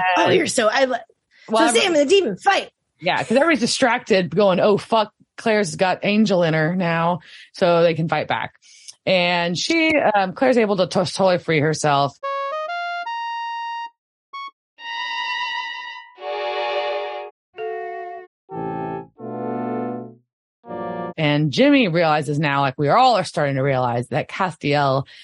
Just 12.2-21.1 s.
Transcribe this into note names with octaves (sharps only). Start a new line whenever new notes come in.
C#5
D#5
F5
A#5
C#6
A#5 B5
F#4 G#4 A#4 D5
F#4 A4 F5
A1 C3 E3 G4 A4 G#5
B2 A3 B3 D4 F4 A4
A#1 G2 F3 F#3 A#3 D5